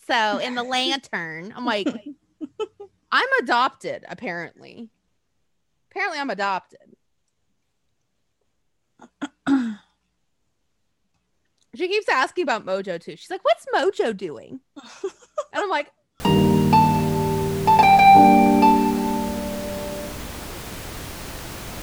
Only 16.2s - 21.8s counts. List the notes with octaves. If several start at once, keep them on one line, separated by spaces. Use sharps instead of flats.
G2 D#3 A#3 A#5
A5
A5
A5
G5
G5
G3 A#3 D4 G4
A5